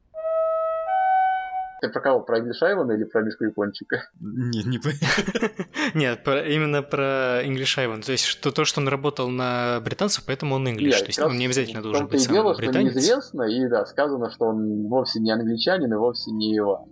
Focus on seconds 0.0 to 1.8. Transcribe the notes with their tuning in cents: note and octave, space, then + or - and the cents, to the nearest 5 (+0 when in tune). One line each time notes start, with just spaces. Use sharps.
E5 -35
F#5 +35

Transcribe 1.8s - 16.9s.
Ты про кого? Про English Ivan или про Мишку Япончика? Не, не Нет, именно про English Ivan. То есть что то, что он работал на британцев, поэтому он English. То есть он не обязательно должен быть сам дело, британец. что неизвестно, и да, сказано, что он вовсе не англичанин и вовсе не Иван.